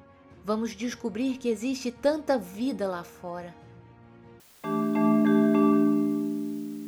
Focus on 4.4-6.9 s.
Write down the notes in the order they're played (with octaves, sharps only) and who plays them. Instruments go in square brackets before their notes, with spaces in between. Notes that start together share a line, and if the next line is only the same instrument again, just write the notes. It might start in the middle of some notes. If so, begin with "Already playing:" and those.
[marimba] E3 A3 D4 G4
E3 A3 D4 G4
E3 A3 D4 G4
E3 A3 D4 G4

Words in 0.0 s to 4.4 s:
vamos descobrir que existe tanta vida lá fora,